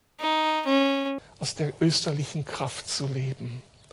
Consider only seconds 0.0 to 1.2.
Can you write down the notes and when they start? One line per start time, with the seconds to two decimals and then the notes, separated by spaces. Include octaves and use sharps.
0.20 D#4
0.66 C#4